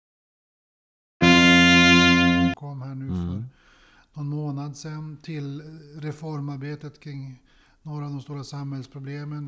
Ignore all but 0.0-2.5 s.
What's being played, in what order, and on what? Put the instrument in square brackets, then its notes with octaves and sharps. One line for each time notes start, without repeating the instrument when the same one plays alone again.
[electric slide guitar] F2 [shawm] F4